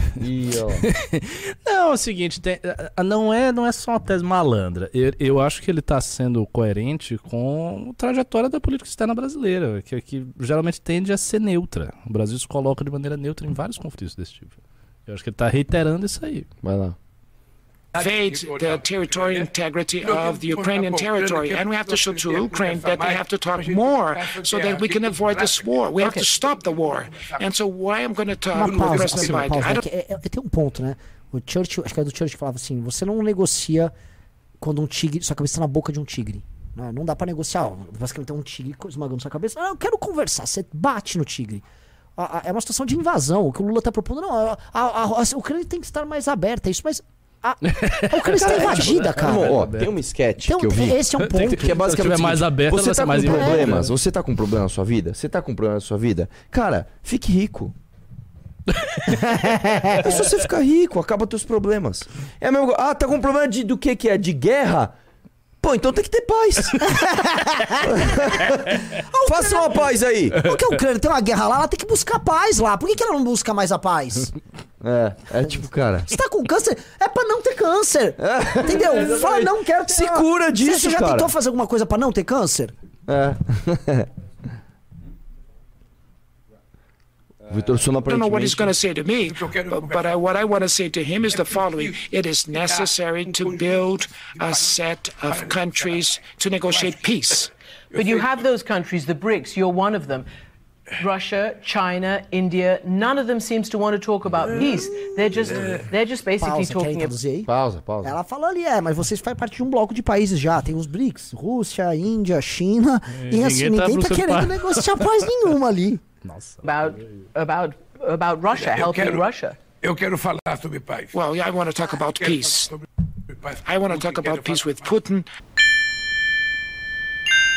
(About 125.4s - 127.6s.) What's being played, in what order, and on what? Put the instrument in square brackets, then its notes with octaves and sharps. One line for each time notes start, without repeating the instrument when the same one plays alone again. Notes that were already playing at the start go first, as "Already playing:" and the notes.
[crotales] A6 D7 G7
G6 C7 F7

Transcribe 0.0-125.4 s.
E, ó, Não, é o seguinte, tem- a- não, é, não é só uma tese malandra. Eu, eu acho que ele está sendo coerente com a trajetória da política externa brasileira, que, que geralmente tende a ser neutra. O Brasil se coloca de maneira neutra em vários conflitos desse tipo. Eu acho que ele está reiterando isso aí. vai lá. Invade the territorial integrity of the Ukrainian territory. And we have to show to Ukraine that they have to talk more so that we can avoid this war. We have to stop the war. And so why I'm going to talk Uma pausa, assim, uma pausa. É é- é- tem um ponto, né? O Churchill, acho que era do Churchill falava assim: você não negocia quando um tigre, sua cabeça tá na boca de um tigre. Né? Não dá pra negociar. Basicamente tem um tigre esmagando sua cabeça. Ah, eu quero conversar. Você bate no tigre. é uma situação de invasão. O que o Lula tá propondo, não. A, a, a- a Ucrânia tem que estar mais aberta, é isso, mas. A, a Ucrânia está invadida, cara. Irmão, ó, tem uma sketch Então, que eu vi. esse é um Tem ponto. que- Que é basicamente. Se tiver o mais ela você tá mais com problemas, você tá com problema na sua vida? Você tá com problema na sua vida? Cara, fique rico. é só você ficar rico, acaba teus problemas. É coisa. Ah, tá com problema de, do que que é? De guerra? Pô, então tem que ter paz. Faça uma paz aí. Por que a Ucrânia tem uma guerra lá? Ela tem que buscar paz lá. Por que, que ela não busca mais a paz? É, é tipo, cara. Você tá com câncer? É pra não ter câncer. Entendeu? Fala, não quero ter. Se cura Você- disso, Você já cara. tentou fazer alguma coisa pra não ter câncer? É. Vitor Sono I don't know what he's going to say to me, but, but I, what I want to say to him is the following. It is necessary to build a set of countries to negotiate peace. But you have those countries, the BRICS, you're one of them. Russia, China, India, none of them seems to want to talk about peace. They're just they're just basically Pausa, quer talking about aí? Pausa, pausa. Ela falou ali, é, mas vocês fazem parte de um bloco de países já. Tem os BRICS, Rússia, Índia, China. e assim, ninguém tá ninguém tá querendo negociar paz nenhuma ali. Nossa. about about about Russia, Eu helping quero- Russia. Eu quero falar sobre paz. Well, yeah, I want to talk about peace. sobre. I want to talk about peace with Putin.